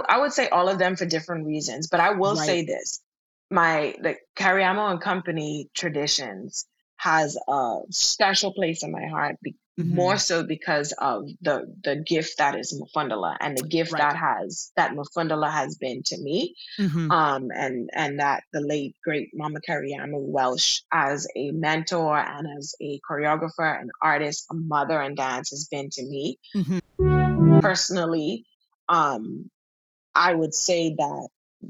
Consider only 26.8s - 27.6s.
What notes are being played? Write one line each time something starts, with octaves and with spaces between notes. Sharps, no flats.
D2 F#4
C3 D#3 G3 E4